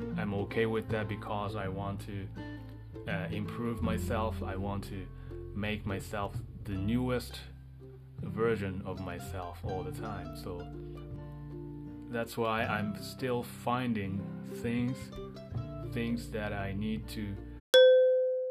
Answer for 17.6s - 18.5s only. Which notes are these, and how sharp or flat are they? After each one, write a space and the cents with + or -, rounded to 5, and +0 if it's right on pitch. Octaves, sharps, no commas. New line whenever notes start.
C5 -35